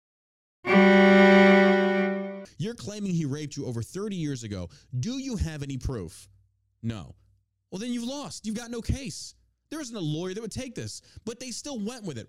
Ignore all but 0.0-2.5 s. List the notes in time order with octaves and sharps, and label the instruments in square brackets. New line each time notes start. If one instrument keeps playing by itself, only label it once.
[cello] G3 F#4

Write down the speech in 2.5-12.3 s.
You're claiming he raped you over 30 years ago. Do you have any proof? No. Well, then you've lost. You've got no case. There isn't a lawyer that would take this, but they still went with it.